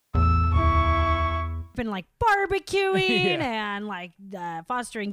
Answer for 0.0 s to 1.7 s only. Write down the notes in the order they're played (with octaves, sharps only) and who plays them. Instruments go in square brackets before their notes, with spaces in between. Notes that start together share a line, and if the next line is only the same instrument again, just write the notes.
[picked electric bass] A1 [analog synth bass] E2 [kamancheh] E6
[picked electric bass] D1 [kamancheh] E4 C#6